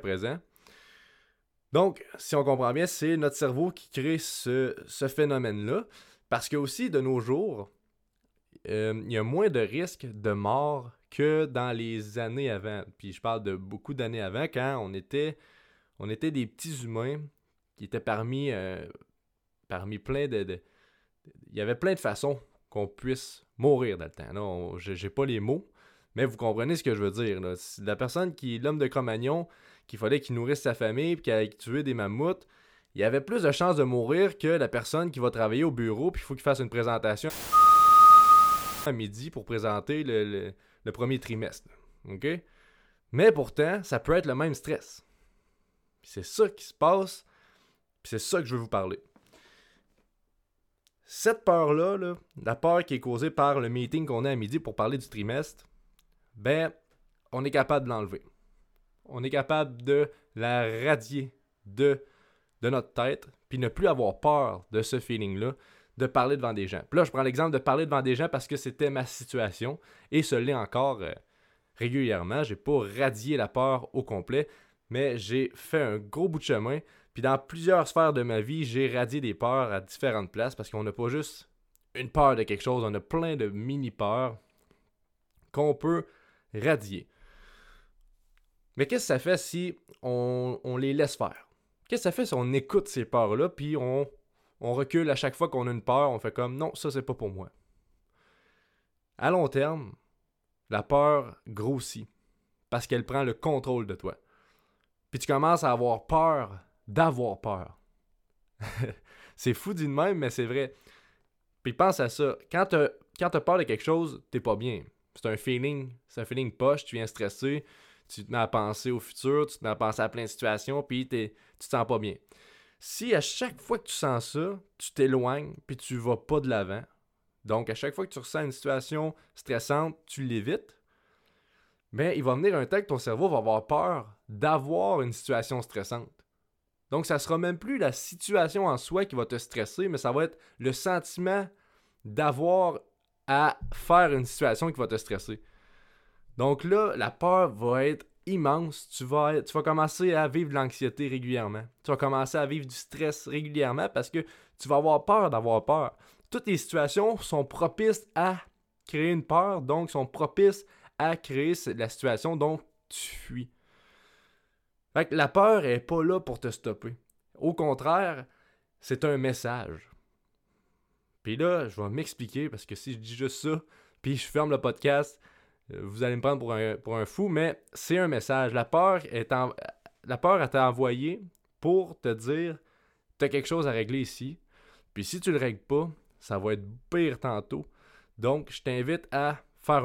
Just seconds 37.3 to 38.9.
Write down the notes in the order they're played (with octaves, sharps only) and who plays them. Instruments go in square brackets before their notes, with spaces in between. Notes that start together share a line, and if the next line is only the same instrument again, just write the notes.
[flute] D#6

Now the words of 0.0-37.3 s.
présent. Donc, si on comprend bien, c'est notre cerveau qui crée ce, phénomène-là. Parce que aussi, de nos jours, euh, il y a moins de risques de mort que dans les années avant. Puis je parle de beaucoup d'années avant, quand on était, on était des petits humains était parmi, euh, plein de, Il y avait plein de façons qu'on puisse mourir dans le temps. Je j'ai pas les mots, mais vous comprenez ce que je veux dire. La personne qui est l'homme de Cro-Magnon, qu'il fallait qu'il nourrisse sa famille, puis qu'il a tué des mammouths, il y avait plus de chances de mourir que la personne qui va travailler au bureau, puis il faut qu'il fasse une présentation